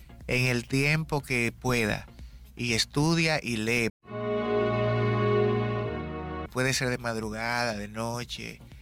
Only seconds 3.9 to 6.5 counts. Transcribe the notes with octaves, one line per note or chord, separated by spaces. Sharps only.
A#1 A#2 G#3 F#4
D#2 D#3 F#3 A#3 F#4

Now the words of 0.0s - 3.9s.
en el tiempo que pueda y estudia y lee.